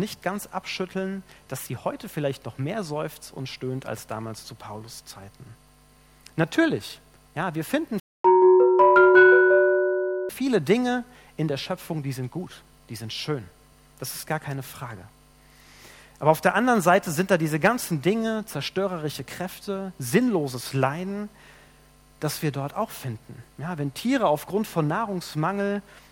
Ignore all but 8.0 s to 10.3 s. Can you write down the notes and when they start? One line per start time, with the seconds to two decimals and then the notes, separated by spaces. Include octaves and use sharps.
8.24 F#4 A#5
8.42 F#4
8.60 B4
8.79 D5 B5
8.96 F#4 F6
9.14 F#4 F#6
9.32 B4
9.50 D5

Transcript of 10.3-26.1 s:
viele Dinge in der Schöpfung, die sind gut, die sind schön. Das ist gar keine Frage. Aber auf der anderen Seite sind da diese ganzen Dinge, zerstörerische Kräfte, sinnloses Leiden, das wir dort auch finden. Ja, wenn Tiere aufgrund von Nahrungsmangel